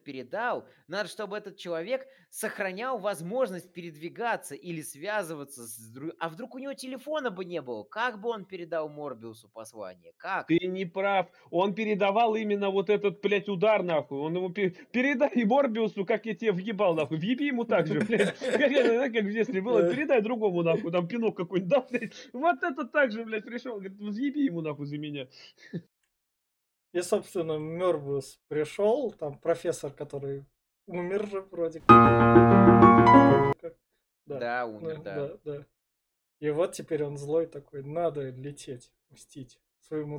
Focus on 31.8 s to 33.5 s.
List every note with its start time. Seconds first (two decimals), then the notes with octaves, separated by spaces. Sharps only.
31.89 A#2 D#6
32.05 A#2
32.20 A#2
32.35 A#2
32.51 G3
32.67 A#2
32.82 A#2 C#6
32.98 A#2
33.07 B5
33.14 C#4
33.30 C#3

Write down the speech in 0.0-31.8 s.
передал, надо, чтобы этот человек сохранял возможность передвигаться или связываться с другим. А вдруг у него телефона бы не было? Как бы он передал Морбиусу послание? Как? Ты не прав. Он передавал именно вот этот, блядь, удар, нахуй. Он ему пер... передай Морбиусу, как я тебе въебал, нахуй. Въеби ему так же, блядь. Как в детстве было. Передай другому, нахуй. Там пинок какой-нибудь дал, блядь. Вот это так же, блядь, пришел. Говорит, въеби ему, нахуй, за меня. И, собственно, Мёрбиус пришел, там профессор, который умер же вроде